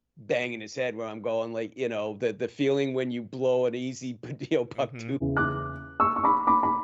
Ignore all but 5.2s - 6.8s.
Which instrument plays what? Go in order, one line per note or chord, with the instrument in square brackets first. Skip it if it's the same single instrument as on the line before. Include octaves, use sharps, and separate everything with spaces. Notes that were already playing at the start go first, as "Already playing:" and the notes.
Already playing: [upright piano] E2 C#3 E3
D6 F#6
C#6 E6
C#6
B5 D6
B5 D6
B5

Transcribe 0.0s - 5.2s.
banging his head where I'm going like you know the the feeling when you blow an easy you know puck Mhm.